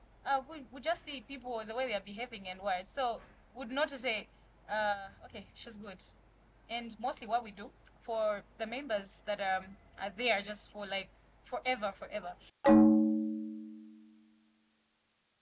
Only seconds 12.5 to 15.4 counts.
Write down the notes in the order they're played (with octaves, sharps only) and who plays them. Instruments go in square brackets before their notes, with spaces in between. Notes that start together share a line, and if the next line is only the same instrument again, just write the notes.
[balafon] A3 D#4 C#5 G#5